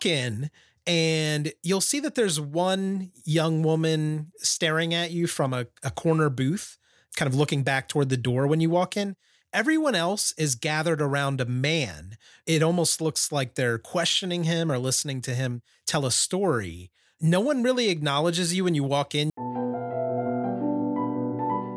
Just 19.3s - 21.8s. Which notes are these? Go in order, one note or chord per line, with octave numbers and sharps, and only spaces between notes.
B2 A5
B3 G5
B2 F5
B2 E5
B2
F5
B2
G3 G5
D4
B2
B2 B5
B2
B2
A5
G3 B5